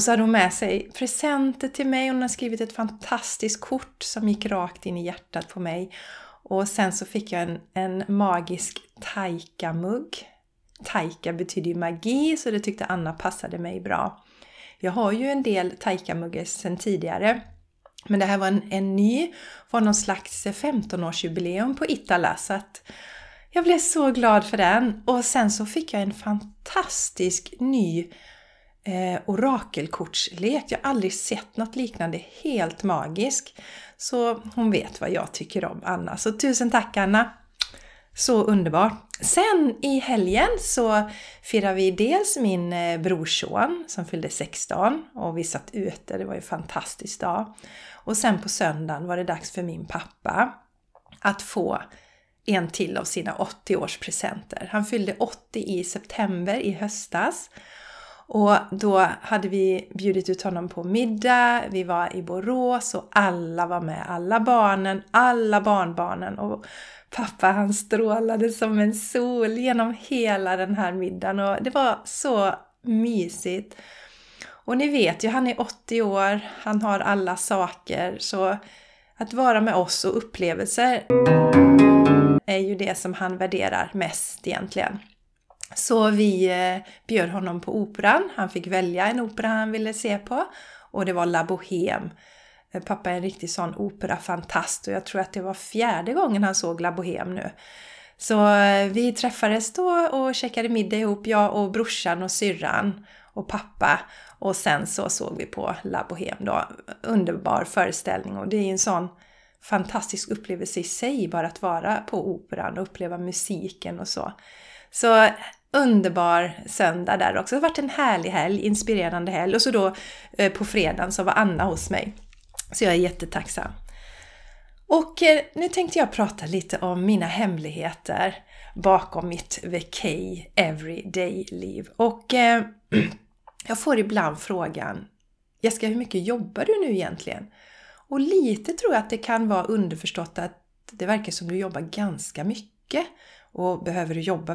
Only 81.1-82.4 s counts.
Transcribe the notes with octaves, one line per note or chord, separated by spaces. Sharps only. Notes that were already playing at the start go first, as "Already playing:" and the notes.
Already playing: C3 B3
D#3
F#2
G#3
D3